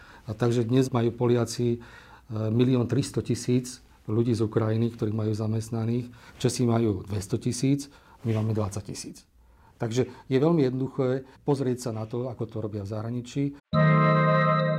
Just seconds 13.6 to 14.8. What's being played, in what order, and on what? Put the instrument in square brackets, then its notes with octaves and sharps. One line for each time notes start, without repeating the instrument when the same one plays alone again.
[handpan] D#3 F#3 A3 [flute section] C5 D#5 [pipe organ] D#6 E6